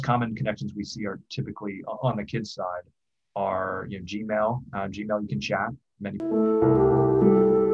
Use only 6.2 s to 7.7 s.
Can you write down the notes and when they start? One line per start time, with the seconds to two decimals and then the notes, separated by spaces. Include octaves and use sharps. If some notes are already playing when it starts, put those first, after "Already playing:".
Already playing: E4
6.31 A3 A4
6.62 C2
6.77 G4
6.92 C2
7.21 G3 A4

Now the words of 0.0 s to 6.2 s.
common connections we see are typically on the kids side are, you know, Gmail, uh, Gmail, you can chat. Many